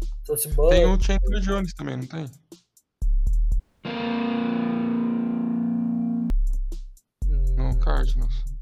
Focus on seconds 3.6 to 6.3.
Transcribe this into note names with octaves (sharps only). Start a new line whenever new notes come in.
F3 A#3 C4 F4